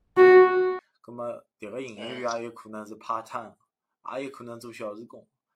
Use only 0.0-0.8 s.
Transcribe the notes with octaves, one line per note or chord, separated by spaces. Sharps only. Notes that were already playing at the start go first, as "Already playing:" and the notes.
F#4